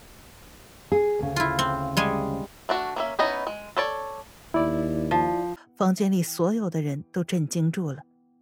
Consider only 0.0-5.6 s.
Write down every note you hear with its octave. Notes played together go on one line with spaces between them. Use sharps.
G#4
D2 C#3
E4 F4
C4
G3 G#3 G#4
A3 D4 F#4
A#3 C#4 E5
B3 C#4 D#4 E4 D#5
G#3
A4 C#5 D5
D#2 E4 D5
F3